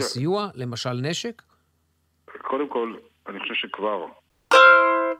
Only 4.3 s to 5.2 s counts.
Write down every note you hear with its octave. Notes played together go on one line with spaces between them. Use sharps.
E4 C5 F6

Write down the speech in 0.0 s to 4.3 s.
סיוע, למשל נשק? קודם כל, אני חושב שכבר,